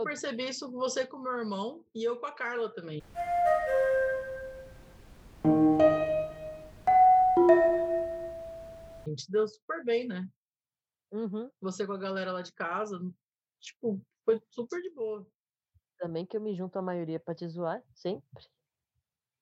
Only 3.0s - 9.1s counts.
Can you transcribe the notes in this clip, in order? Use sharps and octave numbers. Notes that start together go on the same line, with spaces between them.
F5
D#5
C5
D#3
D#5
F#5
F4
E5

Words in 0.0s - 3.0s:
percebi isso com você com meu irmão e eu com a Carla também.